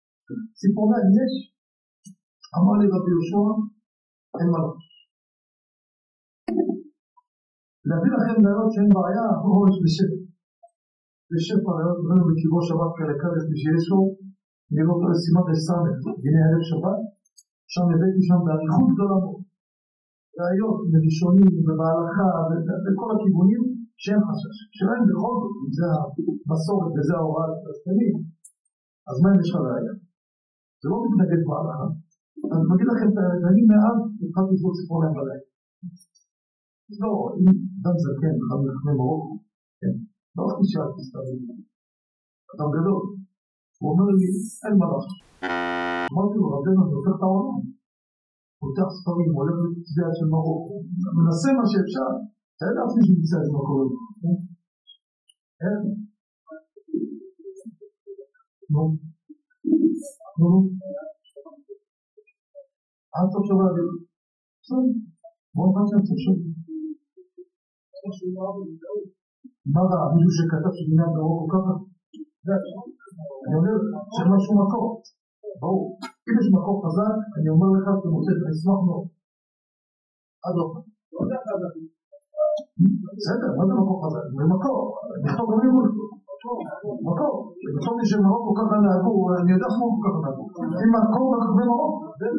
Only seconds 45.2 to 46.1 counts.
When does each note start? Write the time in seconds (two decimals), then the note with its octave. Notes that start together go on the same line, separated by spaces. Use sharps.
45.43 F#2
45.48 F2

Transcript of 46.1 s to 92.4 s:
אמרתי לו, רבנו, אני הופך את העולם. פותח ספרים, הולך לצביעה של מרוקו, מנסה מה שאפשר. יודע אפילו שנמצא את קורה. אין. נו. נו. עד סוף שבת. בסדר. בואו נפצה עד סוף שבת. מה רע? מישהו שכתב שבניין מרוקו ככה? אני אומר, צריך משהו מקור. ברור. אם יש מקור חזק, אני אומר לך, אתה מוצא, אני אשמח מאוד. עד לא. בסדר, מה זה מקור חזק? זה מקור. נכתוב גם. מקור. בסוף מי שמרוקו ככה נהגו, אני יודע שמרוקו ככה נהגו. אם מקור בכתבי מרוקו,